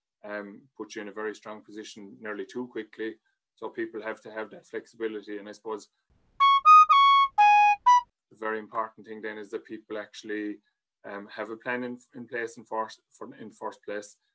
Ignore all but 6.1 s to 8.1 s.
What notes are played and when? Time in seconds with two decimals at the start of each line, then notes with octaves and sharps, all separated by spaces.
6.40 C#6
6.65 D#6
6.89 D#6
6.92 C#6
7.38 G#5
7.86 B5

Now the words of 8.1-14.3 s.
the very important thing then is that people actually um, have a plan in, in place in first, for, in first place